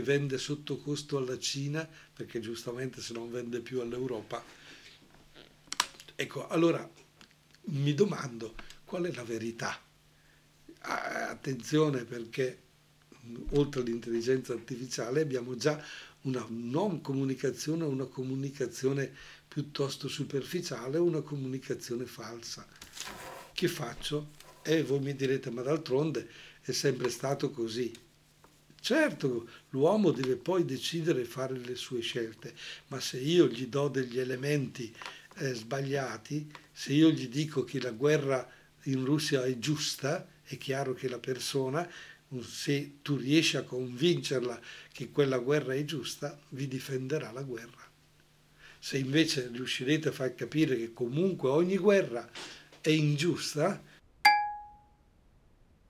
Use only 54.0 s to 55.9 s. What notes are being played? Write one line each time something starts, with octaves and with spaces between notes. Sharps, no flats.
G#5 G#6 C7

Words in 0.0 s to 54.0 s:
vende sotto costo alla Cina, perché giustamente se non vende più all'Europa. Ecco, allora mi domando qual è la verità. Attenzione perché oltre all'intelligenza artificiale abbiamo già una non comunicazione, una comunicazione piuttosto superficiale, una comunicazione falsa. Che faccio? E voi mi direte, ma d'altronde è sempre stato così. Certo, l'uomo deve poi decidere e fare le sue scelte, ma se io gli do degli elementi eh, sbagliati, se io gli dico che la guerra in Russia è giusta, è chiaro che la persona, se tu riesci a convincerla che quella guerra è giusta, vi difenderà la guerra. Se invece riuscirete a far capire che comunque ogni guerra è ingiusta,